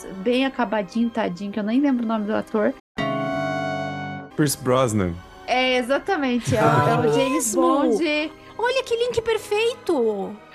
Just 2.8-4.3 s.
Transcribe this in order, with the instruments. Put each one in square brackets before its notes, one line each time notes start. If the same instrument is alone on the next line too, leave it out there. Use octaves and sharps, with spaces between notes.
[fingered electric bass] C3 D#3 G#3 [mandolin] C#4 F4 [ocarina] E5 [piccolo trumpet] F#5
[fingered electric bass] G2 D3